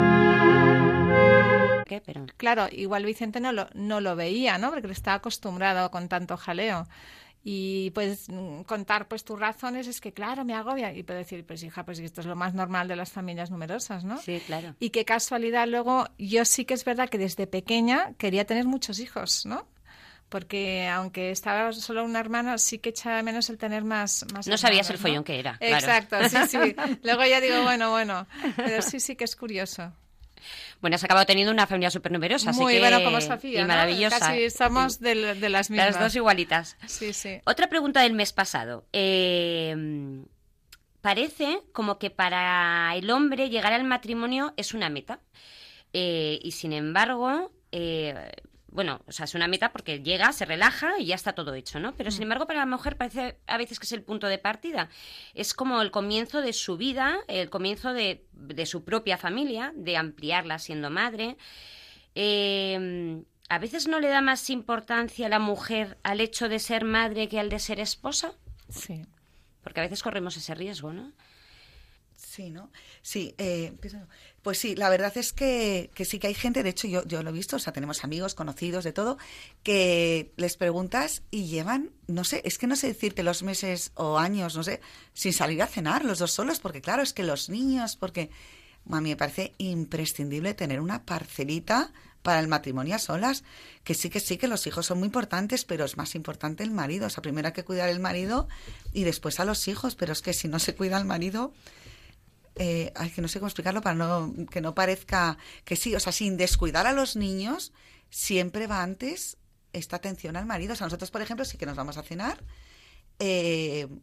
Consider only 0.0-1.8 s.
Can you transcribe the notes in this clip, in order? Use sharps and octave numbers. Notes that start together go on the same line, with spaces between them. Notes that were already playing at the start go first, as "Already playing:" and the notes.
Already playing: F2 C3 F3 G#3 F4 G#4
F2 C3 F3
A#2 G3 G#4 C5